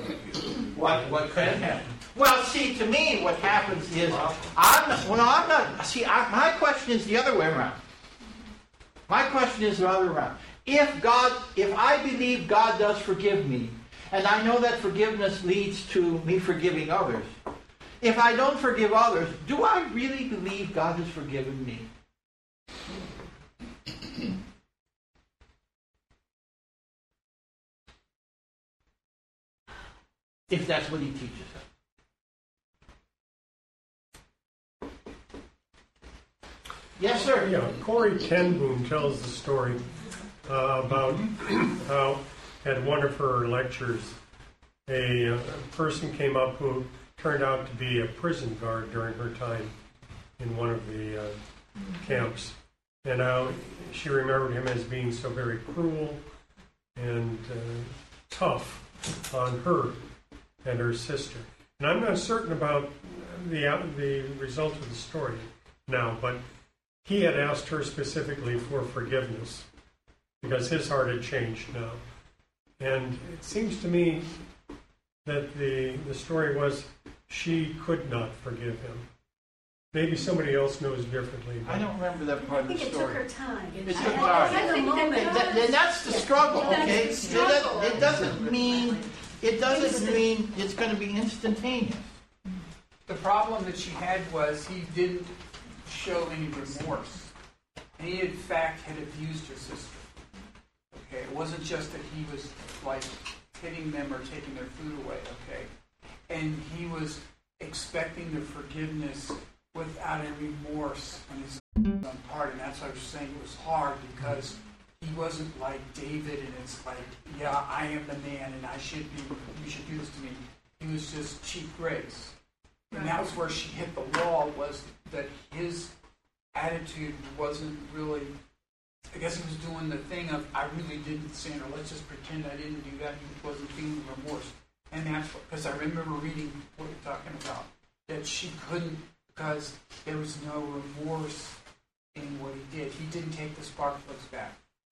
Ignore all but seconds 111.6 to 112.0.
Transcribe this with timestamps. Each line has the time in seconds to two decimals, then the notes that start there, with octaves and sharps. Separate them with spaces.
111.76 A3
111.85 G3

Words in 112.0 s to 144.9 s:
own part, and that's why I was saying it was hard because he wasn't like David, and it's like, yeah, I am the man, and I should be. You should do this to me. He was just cheap grace, and that was where she hit the wall. Was that his attitude wasn't really. I guess he was doing the thing of I really didn't sin, or let's just pretend I didn't do that. He wasn't feeling remorse, and that's because I remember reading what you're talking about that she couldn't because there was no remorse in what he did. He didn't take the spark plugs back.